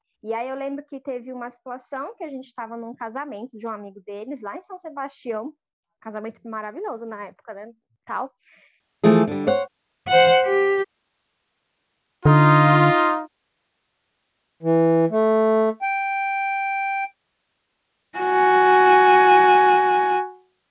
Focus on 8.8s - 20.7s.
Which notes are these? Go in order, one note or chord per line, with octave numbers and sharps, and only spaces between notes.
E3 F3 A3 G#4
D3 G3
C5 C#5 F#5
C5 F#5
G4
D3 D#4 F4
E3
A3
G5
F#4 G#5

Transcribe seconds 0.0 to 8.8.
E aí eu lembro que teve uma situação que a gente estava num casamento de um amigo deles, lá em São Sebastião, casamento maravilhoso na época, né? Tal.